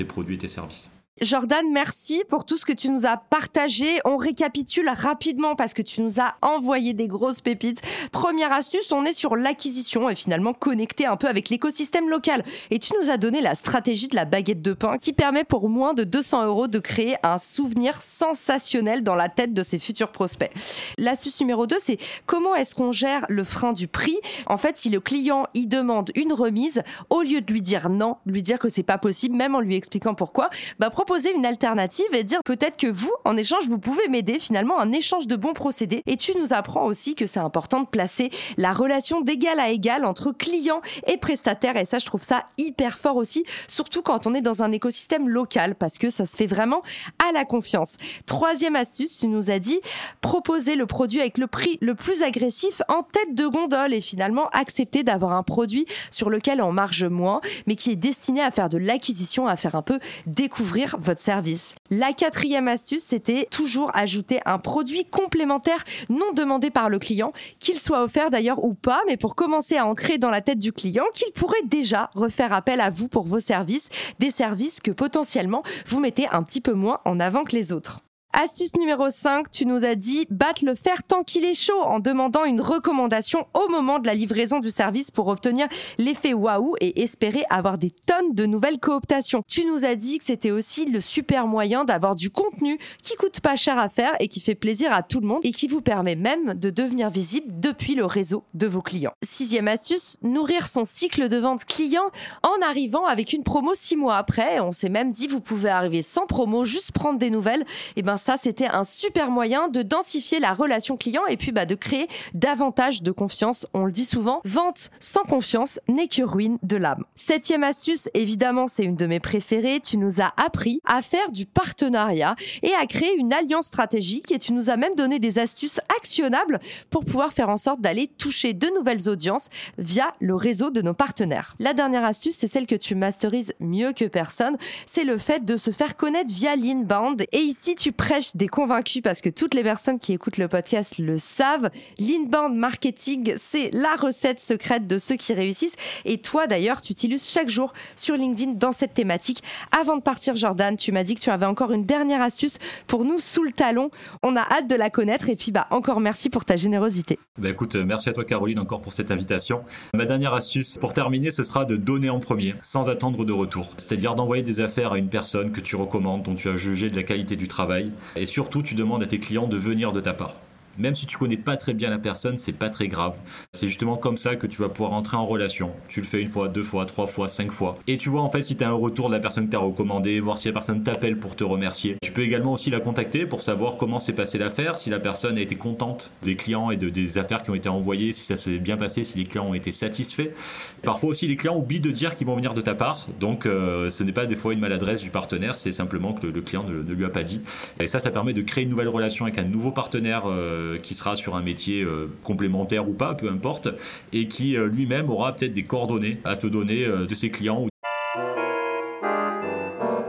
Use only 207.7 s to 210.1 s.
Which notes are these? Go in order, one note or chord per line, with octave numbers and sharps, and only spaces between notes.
D5 F5 A5 B5
B2 F4
E4 A#4 C#5 G#5 C6
G#3 D4 F4 G4 G#4
F#2 E3 A5
B2 G3 A3 A#3